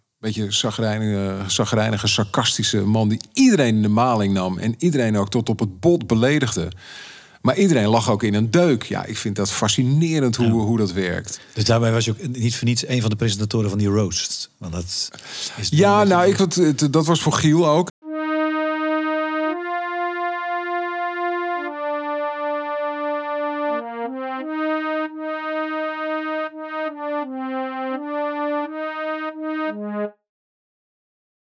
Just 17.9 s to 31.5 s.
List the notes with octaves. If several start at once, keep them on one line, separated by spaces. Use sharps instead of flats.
D#4
F4
D4
A#3
C4
D#4
D#4
D#4
D4
C4
D4
D#4
D#4
G#3